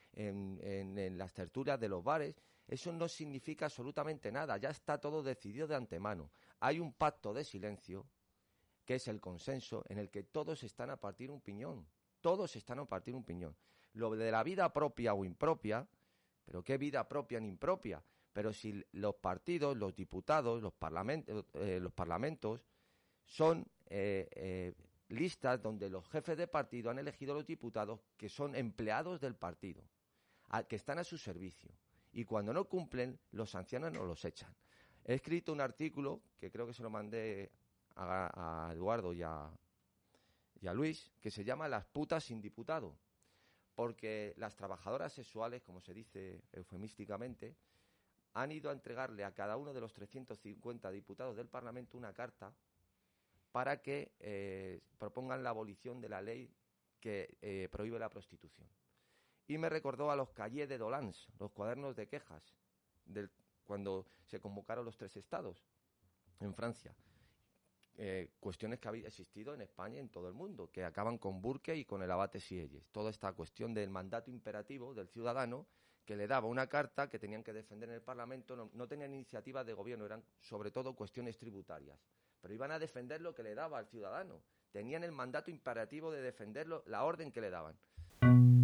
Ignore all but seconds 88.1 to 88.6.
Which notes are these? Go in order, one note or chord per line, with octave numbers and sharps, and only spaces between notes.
B2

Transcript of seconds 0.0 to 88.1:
en, en- en las tertulias de los bares, eso no significa absolutamente nada, ya está todo decidido de antemano. Hay un pacto de silencio, que es el consenso, en el que todos están a partir un piñón, todos están a partir un piñón. Lo de la vida propia o impropia, pero qué vida propia ni impropia, pero si los partidos, los diputados, los parlamentos, eh, los parlamentos son eh, eh, listas donde los jefes de partido han elegido a los diputados que son empleados del partido, que están a su servicio. Y cuando no cumplen, los sancionan o los echan. He escrito un artículo que creo que se lo mandé a, Eduardo y a, y a Luis, que se llama Las putas sin diputado. Porque las trabajadoras sexuales, como se dice eufemísticamente, han ido a entregarle a cada uno de los 350 diputados del Parlamento una carta para que eh, propongan la abolición de la ley que eh, prohíbe la prostitución. Y me recordó a los cahiers de Dolans, los cuadernos de quejas, del, cuando se convocaron los tres estados en Francia. Eh, cuestiones que había existido en España y en todo el mundo, que acaban con Burke y con el abate Sieyes. Toda esta cuestión del mandato imperativo del ciudadano que le daba una carta que tenían que defender en el Parlamento, no, no tenían iniciativas de gobierno, eran sobre todo cuestiones tributarias, pero iban a defender lo que le daba al ciudadano. Tenían el mandato imperativo de defenderlo, la orden que le daban.